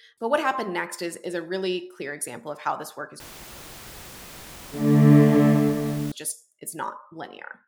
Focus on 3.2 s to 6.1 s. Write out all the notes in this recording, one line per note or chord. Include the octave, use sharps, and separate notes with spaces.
D3 A3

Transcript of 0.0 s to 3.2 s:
But what happened next is, is a really clear example of how this work is